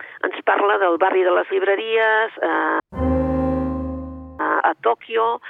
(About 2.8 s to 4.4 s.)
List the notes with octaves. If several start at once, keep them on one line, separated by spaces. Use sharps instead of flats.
D#2 C4